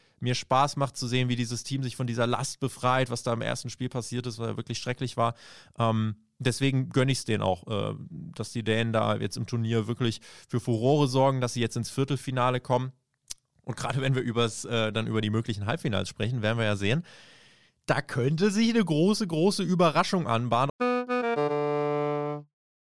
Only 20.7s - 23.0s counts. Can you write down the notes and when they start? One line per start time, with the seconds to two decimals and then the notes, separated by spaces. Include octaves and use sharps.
20.81 B3
21.09 B3
21.22 A#3
21.36 D3
21.49 D3